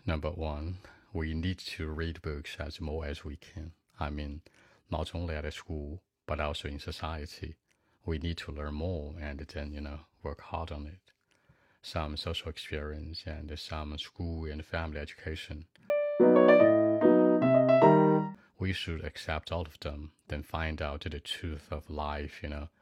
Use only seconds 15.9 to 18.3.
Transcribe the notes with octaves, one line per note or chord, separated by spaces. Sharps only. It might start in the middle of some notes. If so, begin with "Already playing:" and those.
Already playing: D5
F#3 B3 D#4
C#5
D5
A2 D#5
F#3 B3 D#4
C3 E5
D#5
E5
D#3 G3 A#5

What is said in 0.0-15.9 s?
Number one, we need to read books as more as we can. I mean, not only at school, but also in society. We need to learn more and then, you know, work hard on it. Some social experience and some school and family education.